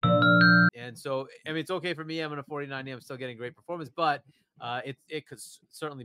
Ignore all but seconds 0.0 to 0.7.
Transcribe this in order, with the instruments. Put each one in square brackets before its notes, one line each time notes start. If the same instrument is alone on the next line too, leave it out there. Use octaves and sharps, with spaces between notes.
[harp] A#2 F3 A#3 D4 [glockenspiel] E6
[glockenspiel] F6
G6